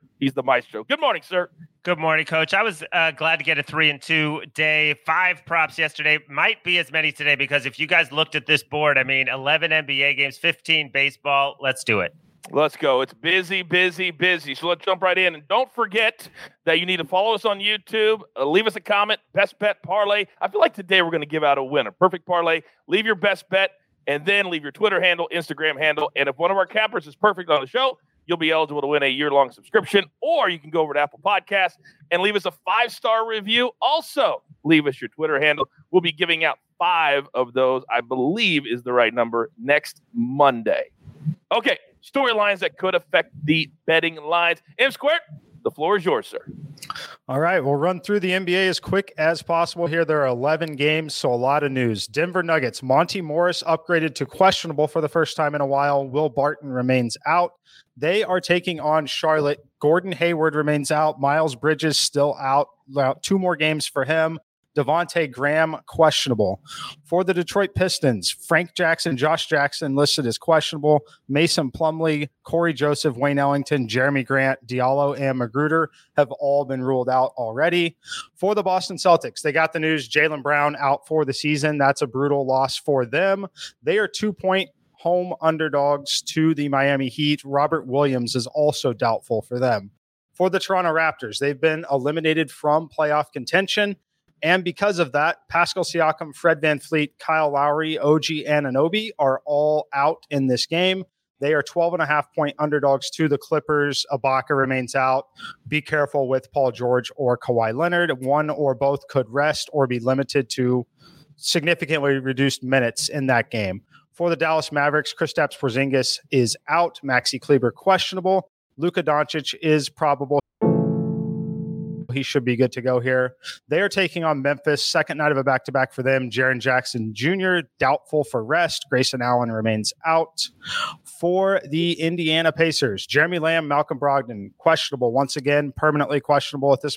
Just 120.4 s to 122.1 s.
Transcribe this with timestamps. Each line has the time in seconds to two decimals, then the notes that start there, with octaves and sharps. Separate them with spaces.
120.62 A2 C#3 E3 F3 A3 A4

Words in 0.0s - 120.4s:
He's the maestro. Good morning, sir. Good morning, Coach. I was uh, glad to get a three and two day. Five props yesterday might be as many today because if you guys looked at this board, I mean, eleven NBA games, fifteen baseball. Let's do it. Let's go. It's busy, busy, busy. So let's jump right in. And don't forget that you need to follow us on YouTube. Uh, leave us a comment. Best bet parlay. I feel like today we're going to give out a winner. Perfect parlay. Leave your best bet and then leave your Twitter handle, Instagram handle. And if one of our cappers is perfect on the show, you'll be eligible to win a year long subscription. Or you can go over to Apple Podcasts and leave us a five star review. Also, leave us your Twitter handle. We'll be giving out five of those, I believe is the right number, next Monday. Okay, storylines that could affect the betting lines. M Square, the floor is yours, sir. All right, we'll run through the NBA as quick as possible here. There are 11 games, so a lot of news. Denver Nuggets, Monte Morris upgraded to questionable for the first time in a while. Will Barton remains out. They are taking on Charlotte. Gordon Hayward remains out. Miles Bridges still out. Two more games for him. Devonte Graham questionable. For the Detroit Pistons, Frank Jackson, Josh Jackson listed as questionable. Mason Plumlee, Cory Joseph, Wayne Ellington, Jerami Grant, Diallo, and McGruder have all been ruled out already. For the Boston Celtics, they got the news Jaylen Brown out for the season. That's a brutal loss for them. They are two point home underdogs to the Miami Heat. Robert Williams is also doubtful for them. For the Toronto Raptors, they've been eliminated from playoff contention. And because of that, Pascal Siakam, Fred VanVleet, Kyle Lowry, OG Anunoby are all out in this game. They are 12 and a half point underdogs to the Clippers. Ibaka remains out. Be careful with Paul George or Kawhi Leonard. One or both could rest or be limited to significantly reduced minutes in that game. For the Dallas Mavericks, Kristaps Porzingis is out. Maxi Kleber questionable. Luka Doncic is probable.